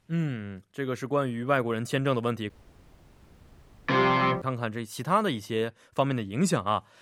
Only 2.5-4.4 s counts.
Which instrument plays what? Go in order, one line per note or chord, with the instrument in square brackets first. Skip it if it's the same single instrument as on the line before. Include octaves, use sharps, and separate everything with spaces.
[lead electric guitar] C3 [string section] F3 G3 G4 [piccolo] C6